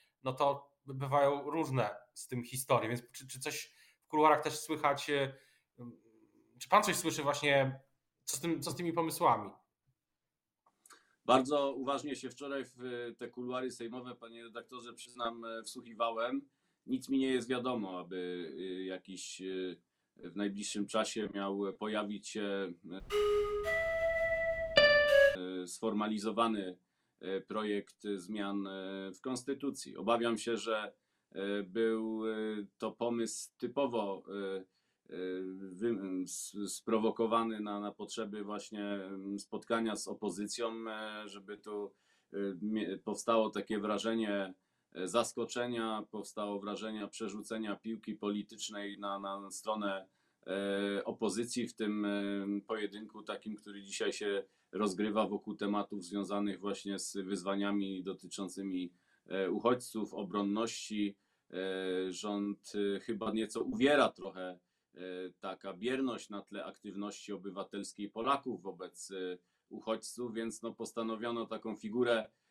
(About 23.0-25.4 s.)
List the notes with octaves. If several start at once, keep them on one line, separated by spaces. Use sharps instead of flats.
G#4
E5
D5
C#5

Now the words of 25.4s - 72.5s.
y, sformalizowany projekt zmian w konstytucji. Obawiam się, że był to pomysł typowo sprowokowany na, na potrzeby właśnie spotkania z opozycją, żeby tu powstało takie wrażenie zaskoczenia, powstało wrażenie przerzucenia piłki politycznej na, na stronę e, opozycji w tym e, pojedynku takim, który dzisiaj się rozgrywa wokół tematów związanych właśnie z wyzwaniami dotyczącymi e, uchodźców, obronności. Rząd chyba nieco uwiera trochę taka bierność na tle aktywności obywatelskiej Polaków wobec uchodźców, więc no postanowiono taką figurę